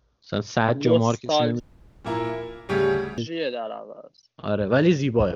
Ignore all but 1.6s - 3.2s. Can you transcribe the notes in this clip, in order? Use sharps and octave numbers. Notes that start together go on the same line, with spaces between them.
A#2 A#3 E4 A#4
D2 C#3 G3 C#4 G4